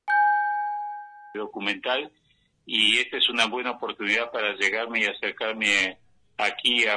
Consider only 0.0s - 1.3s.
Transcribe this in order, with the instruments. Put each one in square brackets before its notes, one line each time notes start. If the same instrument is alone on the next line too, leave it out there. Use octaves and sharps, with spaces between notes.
[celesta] G#5 G6